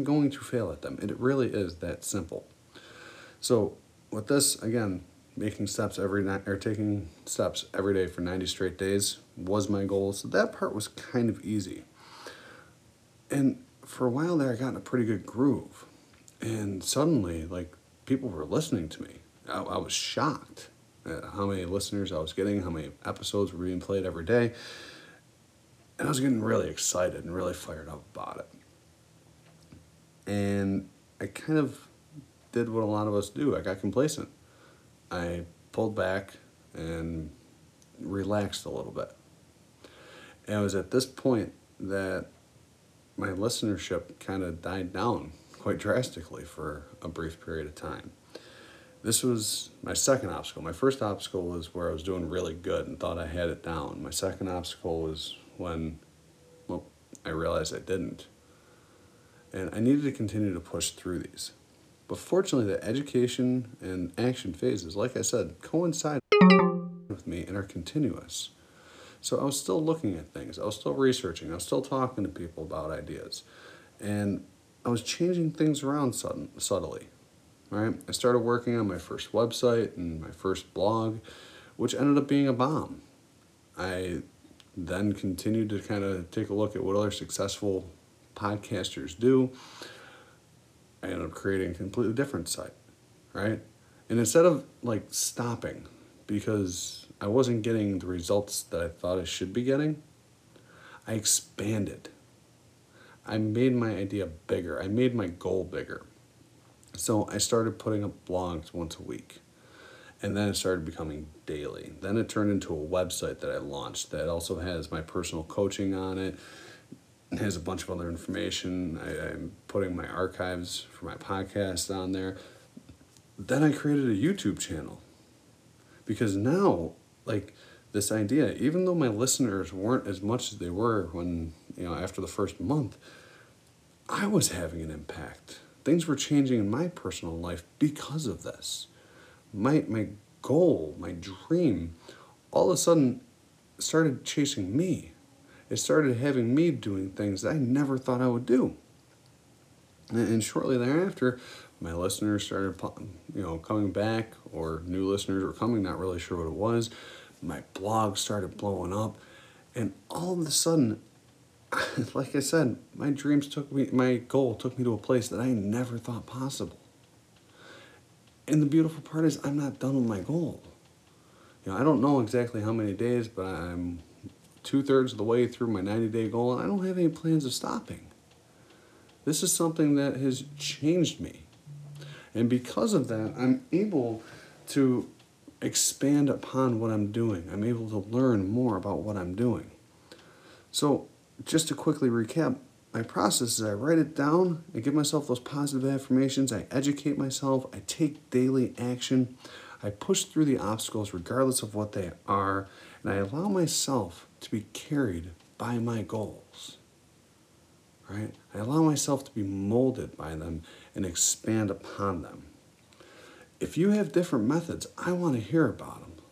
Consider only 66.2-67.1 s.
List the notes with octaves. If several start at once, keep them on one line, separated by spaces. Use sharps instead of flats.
G#4
F#3
G4
F3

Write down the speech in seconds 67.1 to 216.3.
with me and are continuous. So I was still looking at things, I was still researching, I was still talking to people about ideas. And I was changing things around sudden, subtly. Right? I started working on my first website and my first blog, which ended up being a bomb. I then continued to kind of take a look at what other successful podcasters do. I ended up creating a completely different site, right? And instead of like stopping because I wasn't getting the results that I thought I should be getting, I expanded. I made my idea bigger. I made my goal bigger. So I started putting up blogs once a week. And then it started becoming daily. Then it turned into a website that I launched that also has my personal coaching on it. It has a bunch of other information. I, I'm putting my archives for my podcast on there. Then I created a YouTube channel. Because now, like, this idea, even though my listeners weren't as much as they were when, you know, after the first month, I was having an impact. Things were changing in my personal life because of this. My, my goal, my dream, all of a sudden started chasing me. It started having me doing things that I never thought I would do. And shortly thereafter, my listeners started, you know, coming back, or new listeners were coming, not really sure what it was my blog started blowing up, and all of a sudden, like I said, my dreams took me, my goal took me to a place that I never thought possible. And the beautiful part is, I'm not done with my goal. You know, I don't know exactly how many days, but I'm two thirds of the way through my 90 day goal, and I don't have any plans of stopping. This is something that has changed me. And because of that, I'm able to expand upon what I'm doing. I'm able to learn more about what I'm doing. So, just to quickly recap, my process is I write it down, I give myself those positive affirmations, I educate myself, I take daily action, I push through the obstacles regardless of what they are, and I allow myself to be carried by my goals. Right? I allow myself to be molded by them and expand upon them. If you have different methods, I want to hear about them.